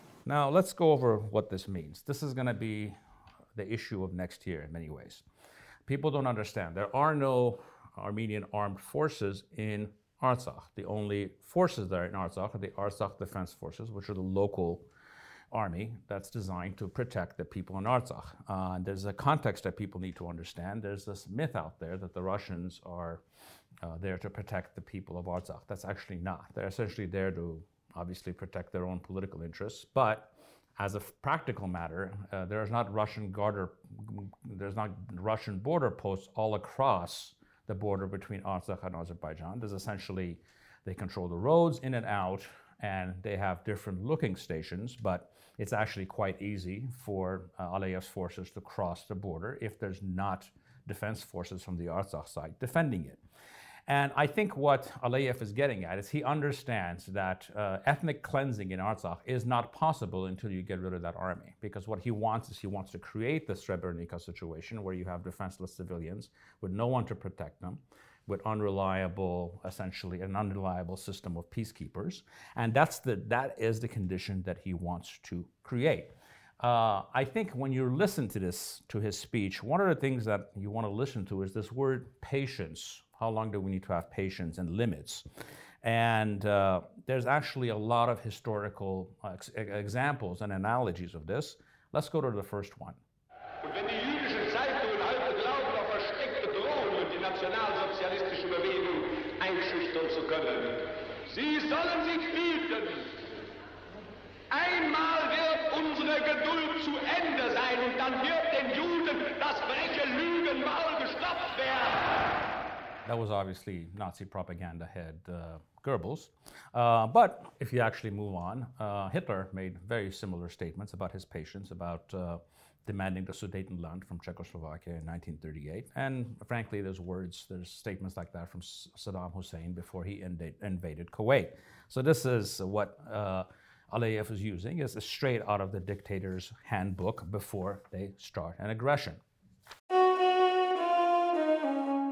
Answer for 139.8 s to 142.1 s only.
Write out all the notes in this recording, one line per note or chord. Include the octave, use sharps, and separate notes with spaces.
F#4
F#4
F4
D#4
C#4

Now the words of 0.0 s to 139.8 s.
Now let's go over what this means. This is going to be the issue of next year in many ways. People don't understand. There are no Armenian armed forces in Artsakh. The only forces that are in Artsakh are the Artsakh Defense Forces, which are the local army that's designed to protect the people in Artsakh. Uh, there's a context that people need to understand. There's this myth out there that the Russians are uh, there to protect the people of Artsakh. That's actually not. They're essentially there to obviously protect their own political interests, but as a practical matter, uh, there's not Russian border, there's not Russian border posts all across the border between Artsakh and Azerbaijan. There's essentially they control the roads in and out and they have different looking stations, but it's actually quite easy for uh, Aliyev's forces to cross the border if there's not defense forces from the Artsakh side defending it. And I think what Aliyev is getting at is he understands that uh, ethnic cleansing in Artsakh is not possible until you get rid of that army. Because what he wants is he wants to create the Srebrenica situation where you have defenseless civilians with no one to protect them with unreliable, essentially an unreliable system of peacekeepers. And that's the, that is the condition that he wants to create. Uh, I think when you listen to this, to his speech, one of the things that you want to listen to is this word patience. How long do we need to have patience and limits? And uh, there's actually a lot of historical uh, ex- examples and analogies of this. Let's go to the first one. That was obviously Nazi propaganda head uh, Goebbels. Uh, but if you actually move on, uh, Hitler made very similar statements about his patience, about uh, demanding the Sudetenland from Czechoslovakia in 1938. And frankly, there's words, there's statements like that from Saddam Hussein before he invaded Kuwait. So this is what uh, Aliyev is using is straight out of the dictator's handbook before they start an aggression.